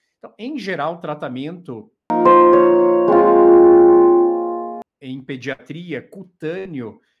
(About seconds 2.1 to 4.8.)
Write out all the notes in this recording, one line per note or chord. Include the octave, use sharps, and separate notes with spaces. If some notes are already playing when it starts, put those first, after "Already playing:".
Already playing: F3 A#3 D#4 A#4
C5
C#5
G#3 C4 F4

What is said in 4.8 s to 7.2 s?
em pediatria cutâneo,